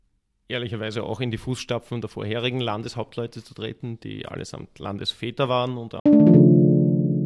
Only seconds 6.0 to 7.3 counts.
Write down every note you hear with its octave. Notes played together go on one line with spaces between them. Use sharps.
D4
A3
D#3
F3
C#3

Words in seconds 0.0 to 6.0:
ehrlicherweise auch in die Fußstapfen der vorherigen Landeshauptleute zu treten, die allesamt Landesväter waren, unter